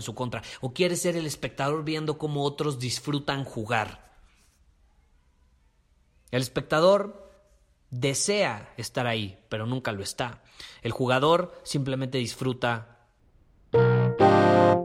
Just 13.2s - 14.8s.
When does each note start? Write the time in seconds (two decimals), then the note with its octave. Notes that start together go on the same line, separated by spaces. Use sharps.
13.74 B1 G#2 A#4
14.20 G#2 C3 F3 D4 G4 C5 D#5 G5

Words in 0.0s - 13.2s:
su contra. ¿O quieres ser el espectador viendo cómo otros disfrutan jugar? El espectador desea estar ahí, pero nunca lo está. El jugador simplemente disfruta